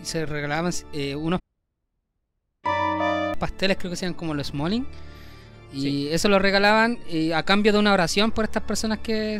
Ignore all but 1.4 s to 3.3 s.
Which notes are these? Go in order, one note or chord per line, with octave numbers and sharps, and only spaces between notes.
F#2 D#4 D5 A#5 B5 D6
D5 D#5 F5 D#6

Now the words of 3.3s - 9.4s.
pasteles, creo que se como los Smalling, y Sí. eso lo regalaban a cambio de una oración por estas personas que